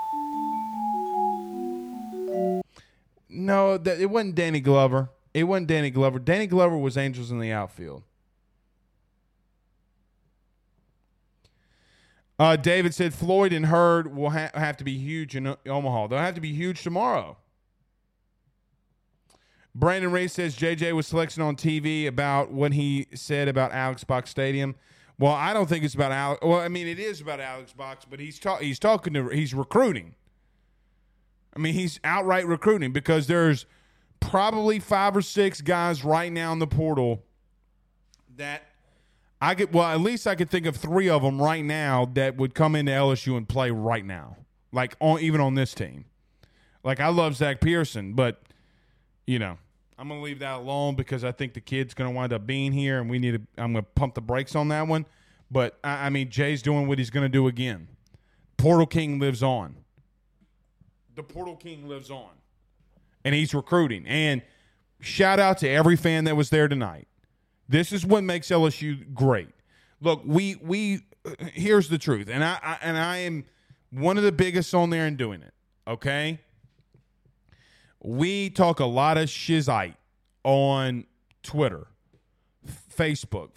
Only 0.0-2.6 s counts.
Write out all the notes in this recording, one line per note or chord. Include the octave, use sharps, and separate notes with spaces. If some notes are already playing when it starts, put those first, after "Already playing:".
Already playing: A5
D4
A3 A5
A3
A3 G#5
F#4
G#5
G#3 F#5
F4
B3
B3
A3
F#4
D5
F#3 F5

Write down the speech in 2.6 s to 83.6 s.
no, that it wasn't Danny Glover. It wasn't Danny Glover. Danny Glover was Angels in the outfield. Uh, David said Floyd and Hurd will ha- have to be huge in Omaha. They'll have to be huge tomorrow. Brandon Ray says JJ was selected on TV about what he said about Alex Box Stadium. Well, I don't think it's about Alex. Well, I mean, it is about Alex Box, but he's ta- he's talking to he's recruiting. I mean, he's outright recruiting because there's probably five or six guys right now in the portal that I could well at least I could think of three of them right now that would come into LSU and play right now, like on even on this team. Like I love Zach Pearson, but you know, I'm gonna leave that alone because I think the kid's gonna wind up being here, and we need to. I'm gonna pump the brakes on that one. But I, I mean, Jay's doing what he's gonna do again. Portal King lives on. The Portal King lives on, and he's recruiting. And shout out to every fan that was there tonight. This is what makes LSU great. Look, we we here's the truth, and I, I and I am one of the biggest on there in doing it. Okay, we talk a lot of shizite on Twitter, Facebook.